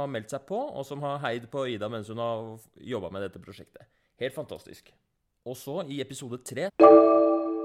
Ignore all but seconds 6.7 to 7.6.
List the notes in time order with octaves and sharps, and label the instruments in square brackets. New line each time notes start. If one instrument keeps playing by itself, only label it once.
[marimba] E4 A4 D5 E5 G5 D6